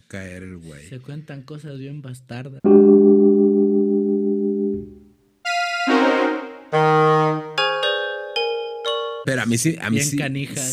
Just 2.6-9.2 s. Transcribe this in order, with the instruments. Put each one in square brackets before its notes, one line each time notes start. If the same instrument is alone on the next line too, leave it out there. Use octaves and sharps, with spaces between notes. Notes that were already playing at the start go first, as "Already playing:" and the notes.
[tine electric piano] G#3 D4 F#4 G4
[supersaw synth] F5 F6 B6 D#7
C4 C#4 D#4 F#4 A#4 C5
[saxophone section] D#3
[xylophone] G#4 C5 G#5 C#6 F6 G#6
G#4 B4 D5 G6
A#4 G#5
A#4 D5 C#6 F#7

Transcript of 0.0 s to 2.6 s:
caer el güey. Se cuentan cosas bien bastardas.